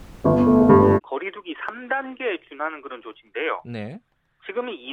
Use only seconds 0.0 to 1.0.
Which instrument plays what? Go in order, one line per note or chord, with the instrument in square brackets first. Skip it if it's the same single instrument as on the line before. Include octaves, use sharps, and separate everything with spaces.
[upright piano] G1 [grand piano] B3
[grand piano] A3
A3
[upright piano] G2 [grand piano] G3